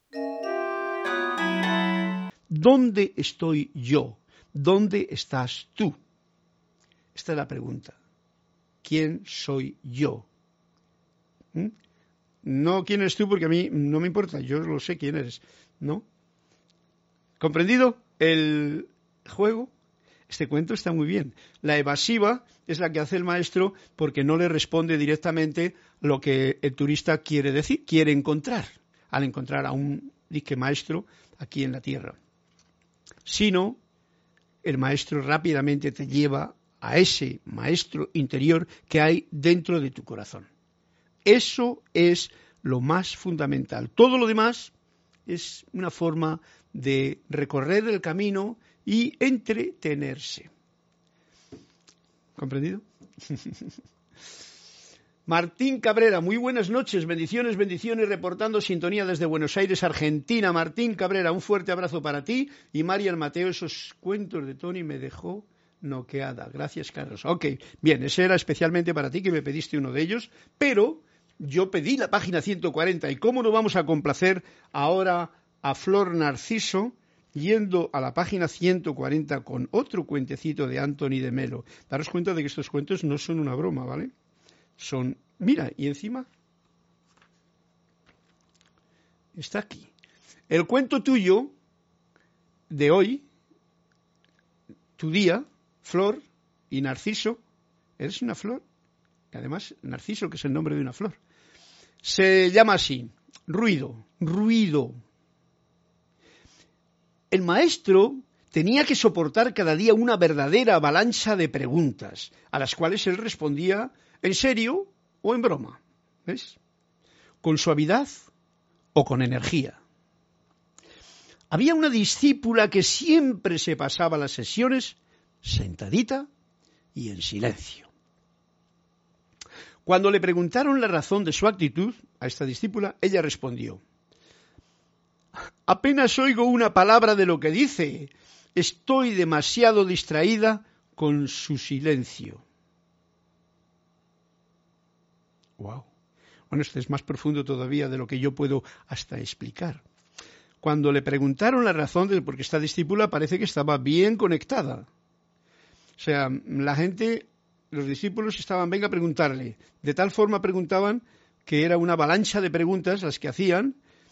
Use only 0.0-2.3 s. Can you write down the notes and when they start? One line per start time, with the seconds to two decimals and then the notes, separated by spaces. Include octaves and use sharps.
0.13 C#4 A#4 D#5 E5
0.43 F4 G4 E5 F5
1.05 A#3 B3 F#4 C#5 F#5 D#6
1.38 F#3 E4 G#5 A#5 B5
1.63 E4 A4 F#5 C6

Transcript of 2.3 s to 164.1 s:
¿Dónde estoy yo? ¿Dónde estás tú? Esta es la pregunta. ¿Quién soy yo? ¿Mm? No quién eres tú porque a mí no me importa, yo lo sé quién eres, ¿no? ¿Comprendido el juego? Este cuento está muy bien. La evasiva es la que hace el maestro porque no le responde directamente lo que el turista quiere decir, quiere encontrar, al encontrar a un dique maestro aquí en la tierra. Sino, el maestro rápidamente te lleva a ese maestro interior que hay dentro de tu corazón. Eso es lo más fundamental. Todo lo demás es una forma de recorrer el camino y entretenerse. ¿Comprendido? Martín Cabrera, muy buenas noches, bendiciones, bendiciones, reportando sintonía desde Buenos Aires, Argentina. Martín Cabrera, un fuerte abrazo para ti. Y Marian Mateo, esos cuentos de Tony me dejó noqueada. Gracias, Carlos. Ok, bien, ese era especialmente para ti, que me pediste uno de ellos, pero yo pedí la página 140 y cómo no vamos a complacer ahora a Flor Narciso yendo a la página 140 con otro cuentecito de Anthony de Melo. Daros cuenta de que estos cuentos no son una broma, ¿vale? Son, mira, y encima está aquí. El cuento tuyo de hoy, tu día, Flor y Narciso, ¿eres una flor? Además Narciso, que es el nombre de una flor. Se llama así, ruido, ruido. El maestro tenía que soportar cada día una verdadera avalancha de preguntas, a las cuales él respondía en serio o en broma. ¿Ves? Con suavidad o con energía. Había una discípula que siempre se pasaba las sesiones sentadita y en silencio. Cuando le preguntaron la razón de su actitud a esta discípula, ella respondió, apenas oigo una palabra de lo que dice, estoy demasiado distraída con su silencio. Wow. Bueno, esto es más profundo todavía de lo que yo puedo hasta explicar. Cuando le preguntaron la razón de por qué esta discípula parece que estaba bien conectada. O sea, la gente los discípulos estaban, venga a preguntarle. De tal forma preguntaban que era una avalancha de preguntas las que hacían